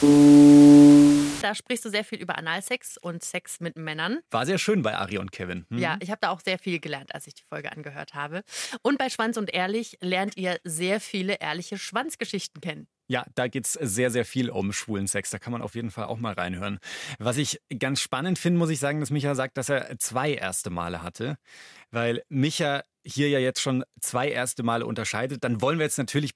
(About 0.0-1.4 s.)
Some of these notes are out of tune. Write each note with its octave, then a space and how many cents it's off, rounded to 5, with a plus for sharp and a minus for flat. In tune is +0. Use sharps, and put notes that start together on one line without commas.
D3 -25